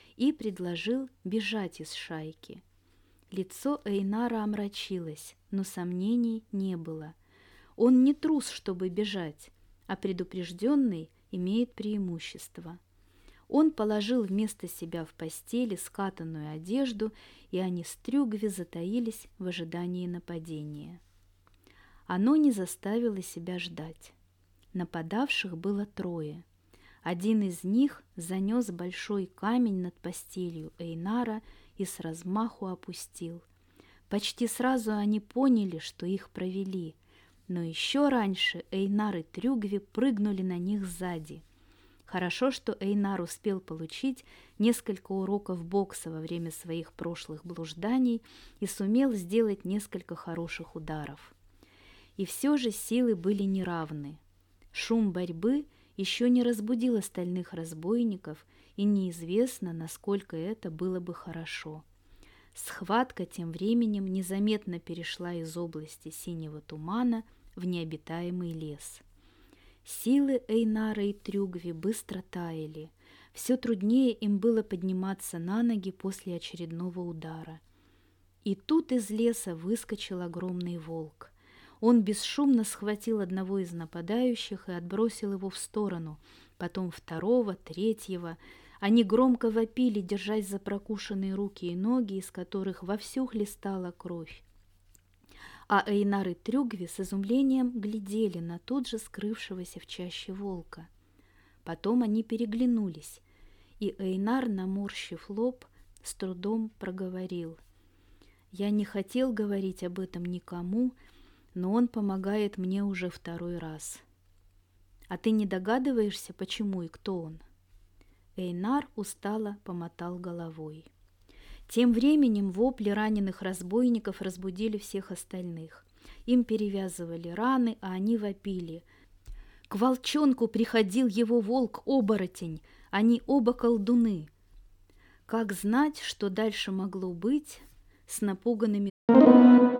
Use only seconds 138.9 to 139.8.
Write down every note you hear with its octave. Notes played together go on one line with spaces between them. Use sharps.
A#3
C4
D#4
B3